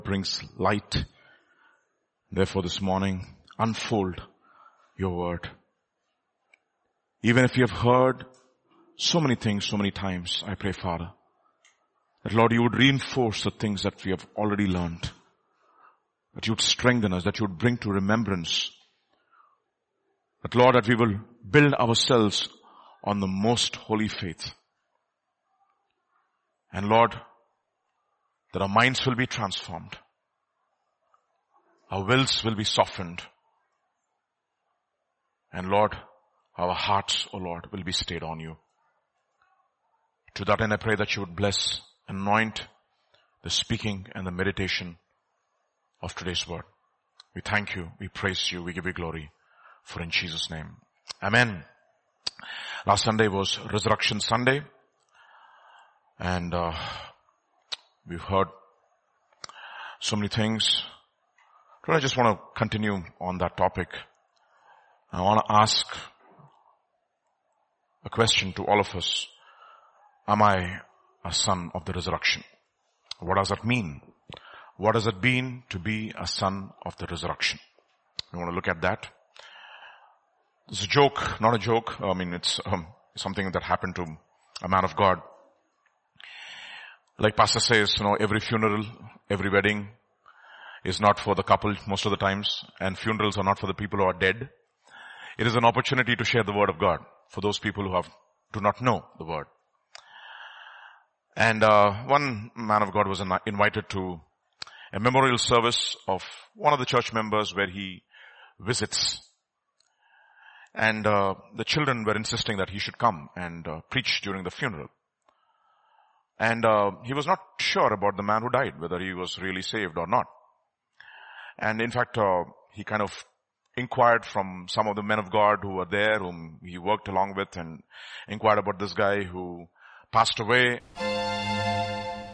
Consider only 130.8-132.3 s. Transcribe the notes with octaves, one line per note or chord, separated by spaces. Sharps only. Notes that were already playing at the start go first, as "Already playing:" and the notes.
G#2 C5 F5 A5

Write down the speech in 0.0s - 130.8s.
brings light. Therefore this morning, unfold your word. Even if you have heard so many things so many times, I pray, Father, that Lord, you would reinforce the things that we have already learned. That you would strengthen us, that you would bring to remembrance. That Lord, that we will build ourselves on the most holy faith. And Lord, that our minds will be transformed. Our wills will be softened. And Lord, our hearts, O oh Lord, will be stayed on you. To that end I pray that you would bless, anoint the speaking and the meditation of today's word. We thank you, we praise you, we give you glory for in Jesus name. Amen. Last Sunday was Resurrection Sunday. And uh, we've heard so many things. But I just want to continue on that topic. I want to ask a question to all of us. Am I a son of the resurrection? What does that mean? What does it mean to be a son of the resurrection? We want to look at that. It's a joke, not a joke. I mean, it's um, something that happened to a man of God. Like pastor says, you know, every funeral, every wedding is not for the couple most of the times, and funerals are not for the people who are dead. It is an opportunity to share the word of God for those people who have, do not know the word. And uh, one man of God was invited to a memorial service of one of the church members where he visits and uh, the children were insisting that he should come and uh, preach during the funeral. And uh, he was not sure about the man who died, whether he was really saved or not. And in fact, uh, he kind of inquired from some of the men of God who were there, whom he worked along with, and inquired about this guy who passed away.